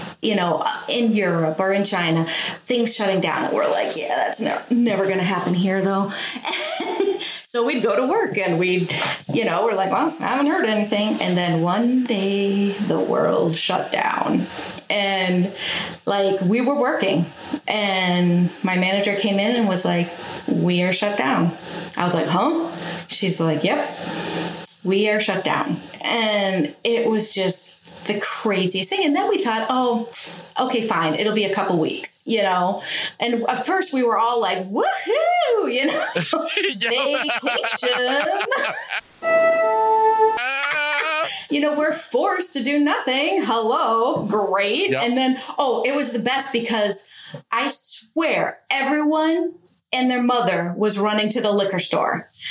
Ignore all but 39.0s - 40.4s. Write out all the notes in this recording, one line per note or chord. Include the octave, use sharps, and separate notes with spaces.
E5
A4